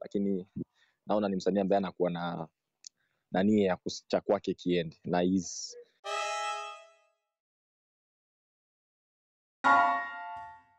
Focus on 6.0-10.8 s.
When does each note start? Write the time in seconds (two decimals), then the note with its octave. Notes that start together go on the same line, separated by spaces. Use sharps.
6.06 G#4 D#5 E5
9.64 F5 A5 B5 C#6 F6 A#6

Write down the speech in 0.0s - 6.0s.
lakini naona ni msanii ambaye anakuwa na na nia ya cha kwake kiende na